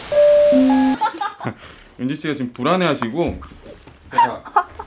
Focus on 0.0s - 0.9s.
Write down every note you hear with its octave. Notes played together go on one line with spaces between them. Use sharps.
D5
C4
G#5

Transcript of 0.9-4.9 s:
은지 씨가 지금 불안해하시고 제가